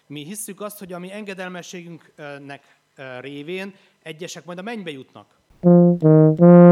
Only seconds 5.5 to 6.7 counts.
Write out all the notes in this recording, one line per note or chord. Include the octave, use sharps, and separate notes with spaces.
F3
D#3
F3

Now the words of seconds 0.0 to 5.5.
Mi hisszük azt, hogy a mi engedelmességünknek révén egyesek majd a mennybe jutnak.